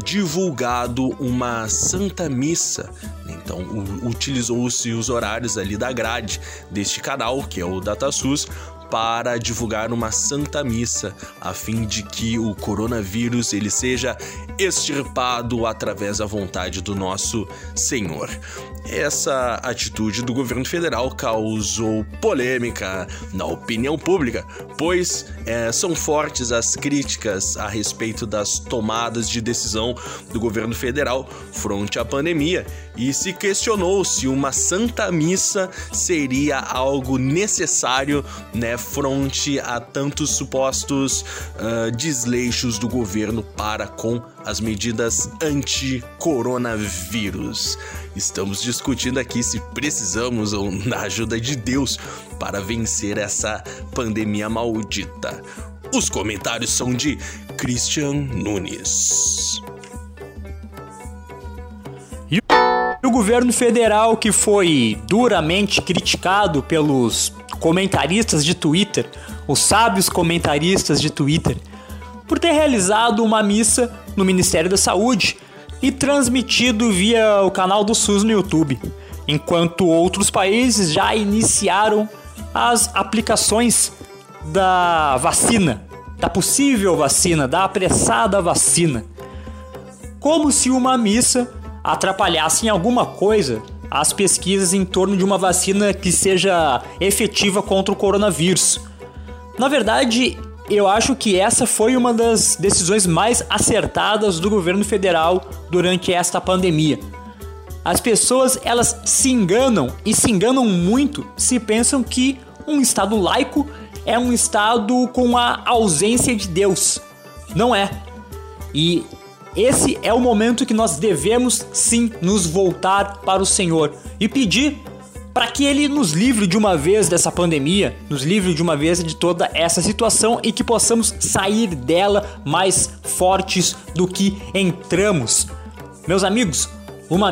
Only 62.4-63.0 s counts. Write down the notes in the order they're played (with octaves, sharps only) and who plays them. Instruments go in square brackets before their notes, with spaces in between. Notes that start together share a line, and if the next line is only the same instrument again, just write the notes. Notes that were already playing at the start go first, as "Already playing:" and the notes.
[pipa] F#3 B3 F#4 A4